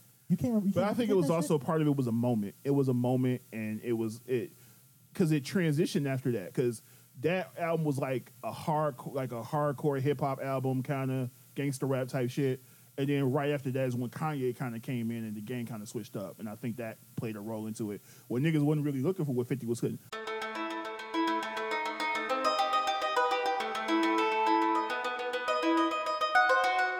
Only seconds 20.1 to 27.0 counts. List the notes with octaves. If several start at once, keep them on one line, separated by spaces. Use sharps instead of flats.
A3
A3
A3
E4
A3
A3
A3
E4
A3
A3
A3
D#4
A3
D#4
A3
C4
D#5
G4
D#5
G4
D#5
B4
G4
G4
A3
A3
E4
A3
A4
A3
E4
A3
D#5
B3
B3
B3
B3
D#5
E4
D#5
D#5
D#5
D#5
F#5
C5
F#4
F#5